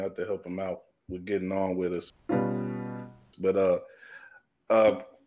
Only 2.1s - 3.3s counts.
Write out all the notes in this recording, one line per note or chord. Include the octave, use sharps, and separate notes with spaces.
B2 G3 B3 C#4 F4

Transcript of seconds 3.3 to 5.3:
But uh uh